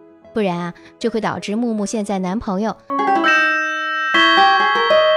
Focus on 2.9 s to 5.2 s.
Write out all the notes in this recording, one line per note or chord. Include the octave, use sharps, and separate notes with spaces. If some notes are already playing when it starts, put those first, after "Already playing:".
Already playing: C#4
G#4
G4
E4
D#4 E6 G6 A#6 E7
E4 C#6 G#6 B6 E7 G7
G4
G#4
A#4
D#5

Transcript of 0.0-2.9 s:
不然啊，就会导致木木现在男朋友